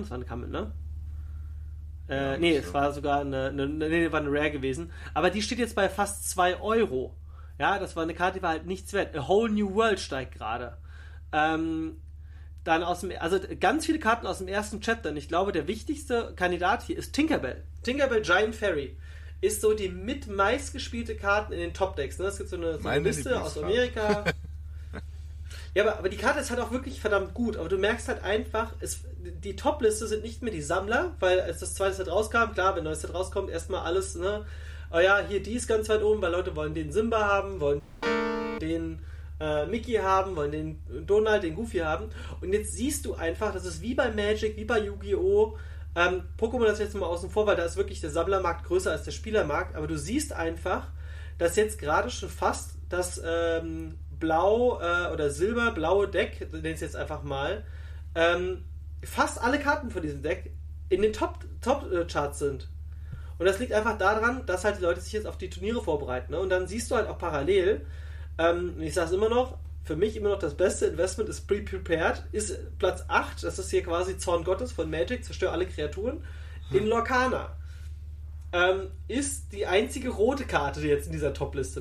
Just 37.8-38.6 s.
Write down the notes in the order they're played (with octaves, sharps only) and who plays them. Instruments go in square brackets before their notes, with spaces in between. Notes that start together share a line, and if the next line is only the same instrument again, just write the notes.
[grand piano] A3 D4 A#4